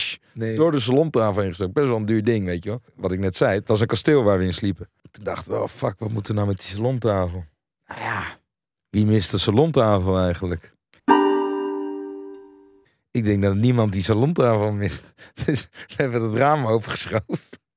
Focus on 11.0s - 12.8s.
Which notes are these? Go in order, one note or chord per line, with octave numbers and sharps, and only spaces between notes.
D4 G4 A#5 B5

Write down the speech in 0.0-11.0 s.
Nee. Door de salontafel heen gestoken. Best wel een duur ding, weet je wel. Wat ik net zei, het was een kasteel waar we in sliepen. Toen dachten we, oh fuck, wat moeten we nou met die salontafel? Nou ja, wie mist de salontafel eigenlijk?